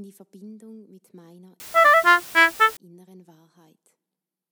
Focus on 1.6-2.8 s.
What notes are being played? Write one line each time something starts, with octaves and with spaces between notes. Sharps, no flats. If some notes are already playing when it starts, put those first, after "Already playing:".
E5
D5
E5
F4
E4
A4